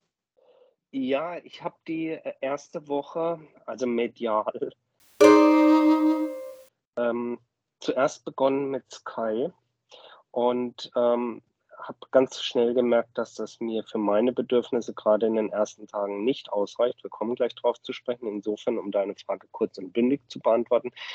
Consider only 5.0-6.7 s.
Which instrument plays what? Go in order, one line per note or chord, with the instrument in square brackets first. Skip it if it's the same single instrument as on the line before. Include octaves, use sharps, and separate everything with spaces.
[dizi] D#4 [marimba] G#4 [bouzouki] C5 D5